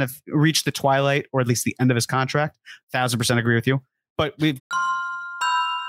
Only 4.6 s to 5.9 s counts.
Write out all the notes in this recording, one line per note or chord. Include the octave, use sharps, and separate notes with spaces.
C6 F6
B5 E6 G6 F7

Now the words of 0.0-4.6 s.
of reached the twilight or at least the end of his contract, thousand percent agree with you. But we've